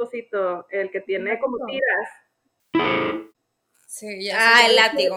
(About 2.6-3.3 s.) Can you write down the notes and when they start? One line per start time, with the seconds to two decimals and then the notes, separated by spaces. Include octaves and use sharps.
2.75 E4
2.79 G#4
2.84 A4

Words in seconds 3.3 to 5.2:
Sí, ya Ah, el látigo.